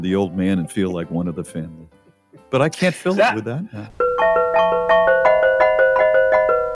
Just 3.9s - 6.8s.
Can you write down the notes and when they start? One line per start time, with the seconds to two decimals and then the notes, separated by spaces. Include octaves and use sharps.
4.00 B4
4.18 E5 A5 C#6
4.36 B4
4.54 E5 A5 C#6
4.72 B4
4.89 E5 A5 C#6
5.07 C5
5.25 D#5 F#5 B5
5.43 C5
5.60 D#5 F#5 B5
5.79 C5
5.96 D#5 F#5 B5
6.14 C5
6.32 D#5 F#5 B5
6.49 B4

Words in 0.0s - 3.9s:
the old man and feel like one of the family. But I can't fill That- it with that.